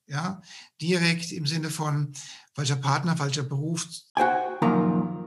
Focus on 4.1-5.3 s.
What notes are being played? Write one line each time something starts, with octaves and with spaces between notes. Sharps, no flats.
F#4 C5 G5 G#5
F#2 A#2 D#3 F3 A#4 A#5